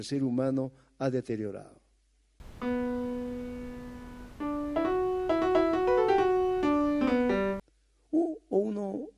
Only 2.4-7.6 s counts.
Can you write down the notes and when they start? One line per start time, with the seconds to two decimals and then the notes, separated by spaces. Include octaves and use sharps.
2.62 B3
4.40 D4
4.76 E4
4.85 F#4
5.29 E4
5.42 F#4
5.55 E4
5.73 F#4
5.87 B4
5.97 A4
6.08 G4
6.18 F#4
6.63 D4
7.01 C4
7.07 B3
7.29 G3